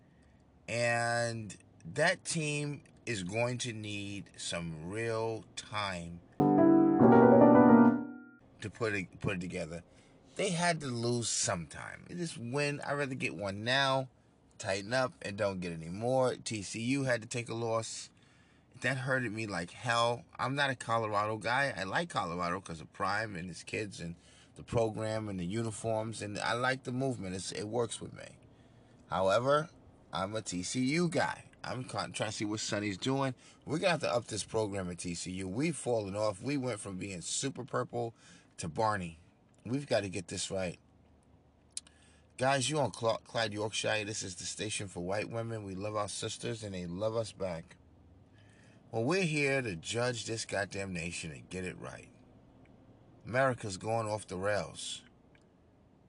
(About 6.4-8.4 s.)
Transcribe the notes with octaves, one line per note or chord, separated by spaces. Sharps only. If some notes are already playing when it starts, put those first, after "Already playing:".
Already playing: D3 G3 B3
E4 E5
B2 A#3 C#4 G4
A#4
B4
C#5
D4 D5
B3 B4
A#3 A#4